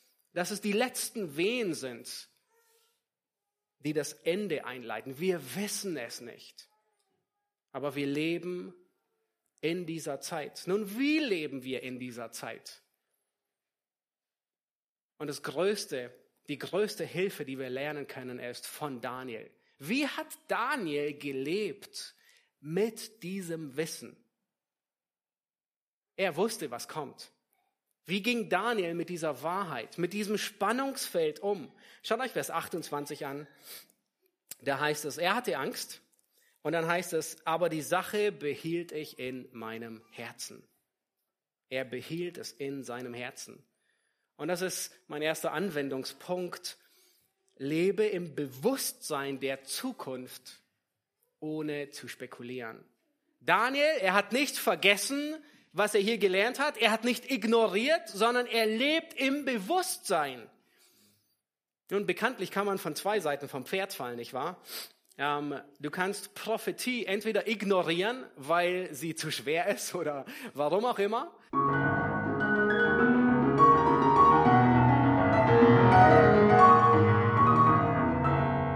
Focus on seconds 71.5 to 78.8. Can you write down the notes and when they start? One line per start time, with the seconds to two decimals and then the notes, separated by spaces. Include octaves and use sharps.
71.53 C#3 C#6
71.68 F#1
71.73 F#6
71.83 G#1
71.97 G#1
72.11 G#1
72.26 C#3
72.40 G#3 F#6
72.55 G#3 F#6
72.70 A#3 G#6
72.79 F#6
72.85 D#2
72.99 B3 E6
73.14 B3
73.28 C#2
73.42 C#3
73.57 D#3 C#6
73.72 D#2
73.77 A#5
73.86 C#3 B5
74.01 C#3 A#5
74.15 D#2 C#6
74.25 A#5
74.31 D#2 G#5
74.45 B2 F#5
74.60 E2
74.74 B1
74.88 C#4
75.03 F#2
75.17 G#1
75.33 B1 E5
75.47 A#2
75.61 B2
75.76 E1
75.91 F#2 F#5
76.01 D#5
76.06 D#3 E5
76.20 G#3
76.34 G#3
76.49 A#2 F#5
76.59 C#6
76.64 A#2 D#6
76.78 A#3 C#6
76.93 G#2
77.07 A#2
77.23 A#2
77.36 D#2 C#6
77.47 D#6
77.52 D#3 C#6
77.66 G#1 D#6
77.80 F#2
77.96 E2
78.11 F#1
78.24 F#1 E6
78.39 E2